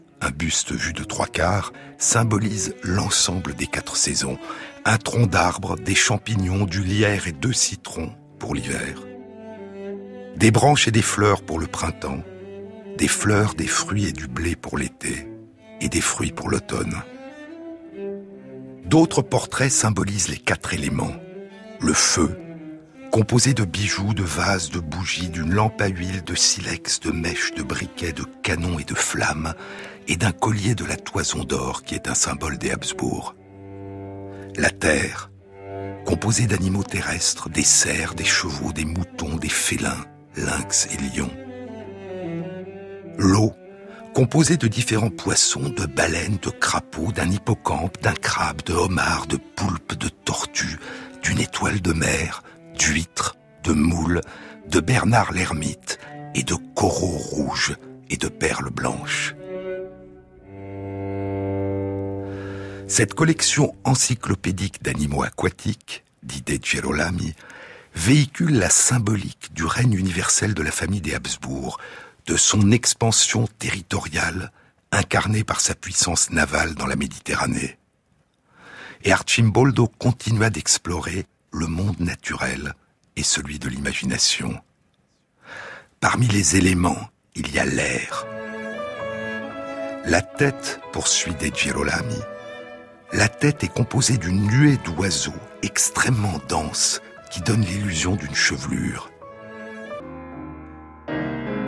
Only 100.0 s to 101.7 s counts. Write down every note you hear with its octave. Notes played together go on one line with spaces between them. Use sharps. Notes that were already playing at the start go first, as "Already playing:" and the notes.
Already playing: D#2 D#3 C4 F4
D#2 D#3
C2 C3 D#3 A#3 D#4
G#3 C4